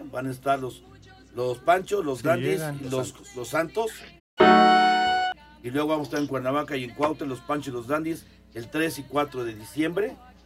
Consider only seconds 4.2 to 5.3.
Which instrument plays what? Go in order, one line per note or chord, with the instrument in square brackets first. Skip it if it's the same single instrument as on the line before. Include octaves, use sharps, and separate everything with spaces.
[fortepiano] F#3 A3 D#4 [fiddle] F#5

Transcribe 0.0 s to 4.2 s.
Van a estar los, los Panchos, los Sí, Dandis, llegan. y los, los Santos.